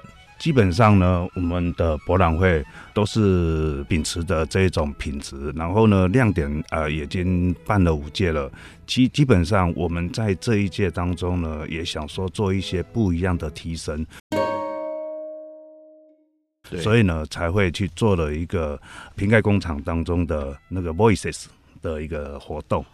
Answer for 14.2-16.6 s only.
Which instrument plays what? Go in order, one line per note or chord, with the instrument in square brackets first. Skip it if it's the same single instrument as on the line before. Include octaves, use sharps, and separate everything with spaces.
[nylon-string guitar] D#4 C#5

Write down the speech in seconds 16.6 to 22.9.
所以呢才会去做了一个 瓶盖工厂当中的那个 Voices 的一个活动。